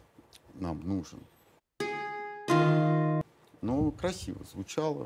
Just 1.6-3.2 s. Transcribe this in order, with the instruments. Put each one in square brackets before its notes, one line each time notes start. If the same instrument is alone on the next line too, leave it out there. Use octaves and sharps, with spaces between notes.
[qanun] G#4
D#3 F4 D#5